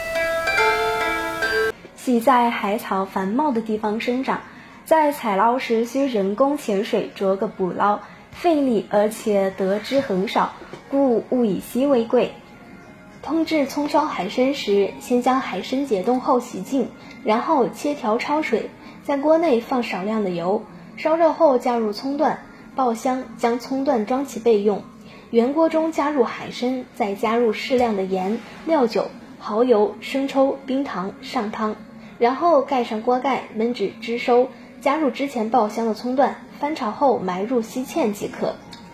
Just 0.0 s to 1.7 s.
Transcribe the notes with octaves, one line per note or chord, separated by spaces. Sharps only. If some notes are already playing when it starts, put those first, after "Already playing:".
Already playing: E5
E4
G5
A4 F5
E4
A3 G5